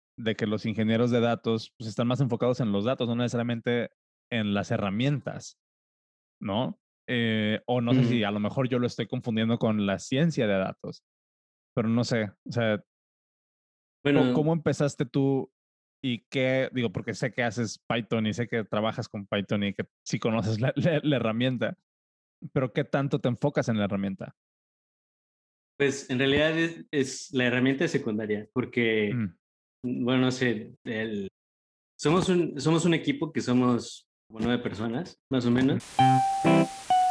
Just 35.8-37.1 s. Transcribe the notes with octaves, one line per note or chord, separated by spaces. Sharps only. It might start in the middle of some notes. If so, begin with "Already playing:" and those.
C3 G5
E3 G3 C4 E4
F#5